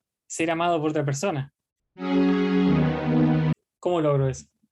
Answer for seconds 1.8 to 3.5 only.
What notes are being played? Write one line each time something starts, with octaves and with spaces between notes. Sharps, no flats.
F#3 C#4 G#4
D#2 D#3 B3